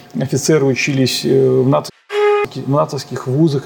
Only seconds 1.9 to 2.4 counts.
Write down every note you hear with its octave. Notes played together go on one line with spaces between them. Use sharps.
G#4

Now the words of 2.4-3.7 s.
натовских вузах.